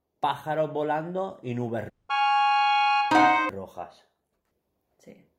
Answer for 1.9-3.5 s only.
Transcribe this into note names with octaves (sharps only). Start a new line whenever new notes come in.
G#5 C#6 F6
D#4 C5 F#5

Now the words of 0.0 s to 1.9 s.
pájaros volando y nubes